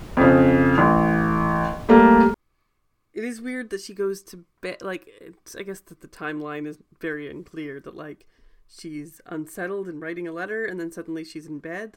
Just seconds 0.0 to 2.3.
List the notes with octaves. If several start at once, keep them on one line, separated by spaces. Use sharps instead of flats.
F2 C#3
A1
G3 A3 A#3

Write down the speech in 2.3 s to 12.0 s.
it is weird that she goes to bed like it's, I guess that the timeline is very unclear that like she's unsettled and writing a letter and then suddenly she's in bed.